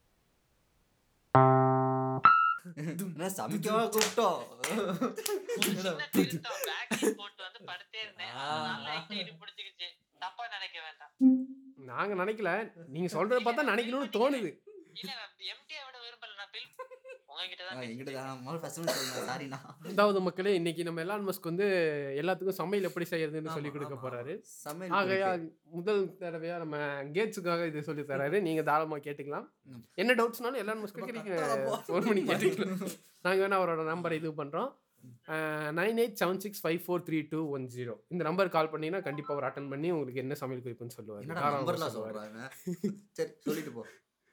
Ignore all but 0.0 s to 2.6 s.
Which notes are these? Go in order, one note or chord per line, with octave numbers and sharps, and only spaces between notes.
C3
E6 F6